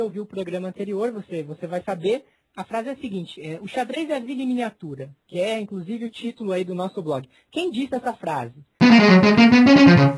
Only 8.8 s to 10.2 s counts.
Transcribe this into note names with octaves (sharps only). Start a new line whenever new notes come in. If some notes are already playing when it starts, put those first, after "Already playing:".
B3
A#3
G#3
F#3
G#3
A#3
B3
C#4
C#4
F3
C#3